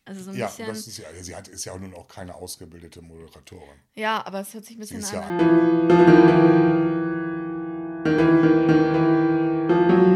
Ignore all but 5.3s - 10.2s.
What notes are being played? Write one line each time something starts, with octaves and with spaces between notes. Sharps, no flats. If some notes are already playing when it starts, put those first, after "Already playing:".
Already playing: F3
E3
F3
E3
D#3
E3
E3
D#3
E3
D#3
D#3
E3
F3
F#3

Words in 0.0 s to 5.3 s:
Also so ein Ja, bisschen. das ist ja, sie hat, ist ja nun auch keine ausgebildete Moderatorin. Ja, aber es hört sich ein Sie bisschen ist ja an.